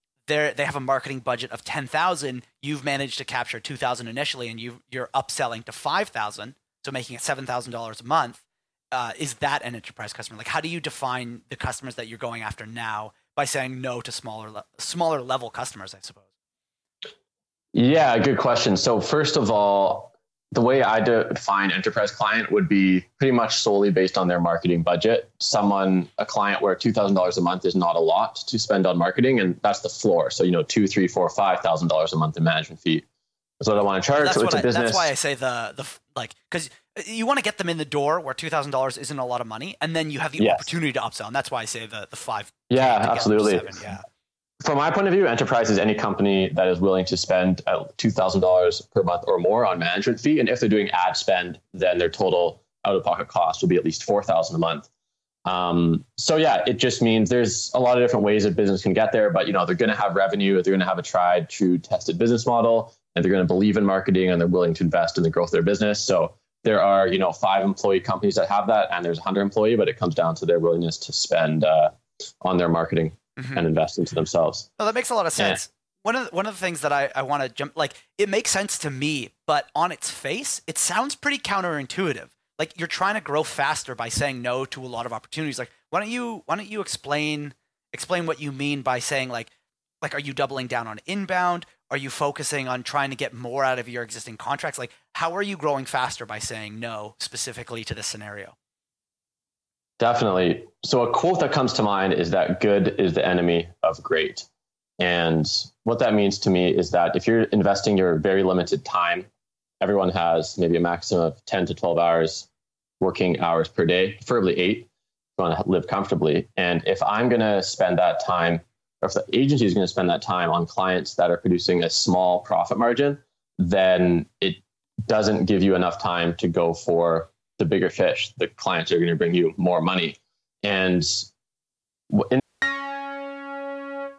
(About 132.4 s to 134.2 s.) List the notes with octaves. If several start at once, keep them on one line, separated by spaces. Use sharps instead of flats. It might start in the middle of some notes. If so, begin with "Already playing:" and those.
C#4 A#6